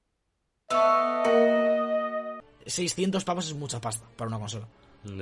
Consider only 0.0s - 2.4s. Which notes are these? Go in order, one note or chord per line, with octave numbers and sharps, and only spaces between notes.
A3 B3 D#5 C#6 E6
A#3 F#4 A#4